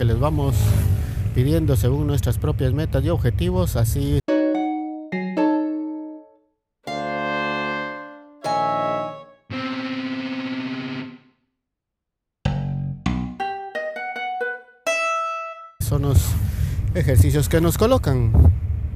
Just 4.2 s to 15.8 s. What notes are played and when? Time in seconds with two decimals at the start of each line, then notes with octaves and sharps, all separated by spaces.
4.28 D#4 F#4 B4 C#5
4.55 F#5
5.12 F#3 G#5 A#6 C7
5.37 D#4 A4 C#5 A5
6.87 D2 D4 C5 F5
8.44 A#1 D#3 C#5 D#5 E5 G#5
9.52 B2 C4
12.45 F#1
13.06 B1
13.40 G4
13.75 D#5
13.96 F#5
14.16 F#5
14.41 B4
14.87 E5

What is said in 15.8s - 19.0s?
son los ejercicios que nos colocan.